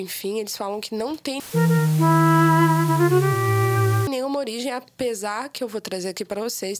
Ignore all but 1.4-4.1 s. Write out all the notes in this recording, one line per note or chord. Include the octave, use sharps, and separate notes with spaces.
E3 A#4
A#4
D#3
E4
D3 E4
F4
C#3 F#4
G4
A#2
A2
A#2
A2